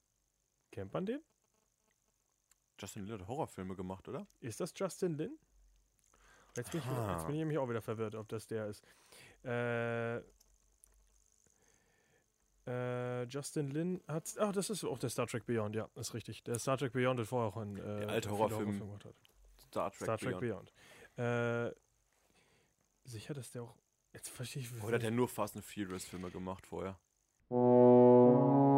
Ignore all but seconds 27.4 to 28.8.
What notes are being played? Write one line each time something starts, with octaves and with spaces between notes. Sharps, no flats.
B2
C#3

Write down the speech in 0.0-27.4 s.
Kennt man den? Justin Lin hat Horrorfilme gemacht, oder? Ist das Justin Lin? Jetzt bin, ich, jetzt bin ich nämlich auch wieder verwirrt, ob das der ist. Äh, äh, Justin Lin hat. Ach, das ist auch der Star Trek Beyond, ja, ist richtig. Der Star Trek Beyond hat vorher auch ein. Äh, Der alte Horrorfilm. Gemacht hat. Star Trek, Star Trek Beyond. Beyond. Äh, sicher, dass der auch. Jetzt verstehe ich. Oder hat er nur Fast and Furious Filme gemacht vorher?